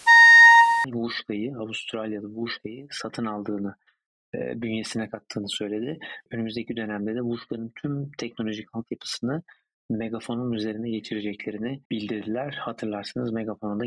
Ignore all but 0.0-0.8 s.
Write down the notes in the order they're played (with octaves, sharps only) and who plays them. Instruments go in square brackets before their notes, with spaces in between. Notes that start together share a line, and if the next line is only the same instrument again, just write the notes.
[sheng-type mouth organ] A#5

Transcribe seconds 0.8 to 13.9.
Wooshka'yı, Avustralya'da Wooshka'yı satın aldığını e, bünyesine kattığını söyledi. Önümüzdeki dönemde de Wooshka'nın tüm teknolojik altyapısını Megafon'un üzerine geçireceklerini bildirdiler. Hatırlarsınız Megafon'u da